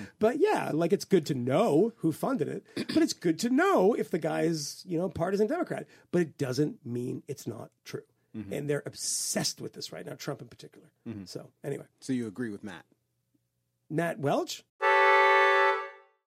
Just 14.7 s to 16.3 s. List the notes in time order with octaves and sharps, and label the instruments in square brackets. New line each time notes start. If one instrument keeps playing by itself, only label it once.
[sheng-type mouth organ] G4 A4 B4 C#5 A5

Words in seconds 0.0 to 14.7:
But yeah, like it's good to know who funded it, but it's good to know if the guy is, you know, partisan Democrat. But it doesn't mean it's not true. Mm-hmm. And they're obsessed with this right now, Trump in particular. Mm-hmm. So anyway, So you agree with Matt? Matt Welch.